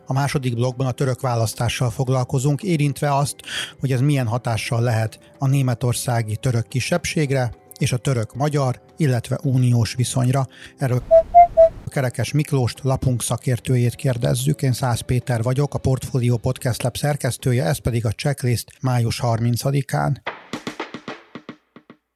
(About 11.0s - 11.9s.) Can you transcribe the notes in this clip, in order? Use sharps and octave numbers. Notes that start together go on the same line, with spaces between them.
E5
F5
E5